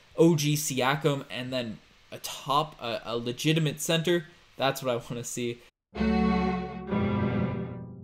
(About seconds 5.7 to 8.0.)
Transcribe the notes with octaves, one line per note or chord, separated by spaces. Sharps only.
C#2 F#3 A3 F#4
G1 F2 G#2 B2 G3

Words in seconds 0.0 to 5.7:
OG Siakam, and then a top, a, a legitimate center that's what I want to see.